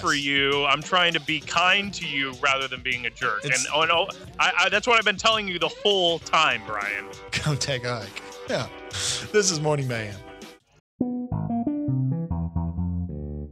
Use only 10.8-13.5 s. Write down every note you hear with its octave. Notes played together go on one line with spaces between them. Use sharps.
B3
G#1
A#3
D4
C3
E3
E2
E2
F2
D2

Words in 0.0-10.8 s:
for you. I'm trying to be kind to you rather than being a jerk. It's- and oh, no, I, I, that's what I've been telling you the whole time, Brian. Go take a hike. Yeah. This is Morning Mayhem.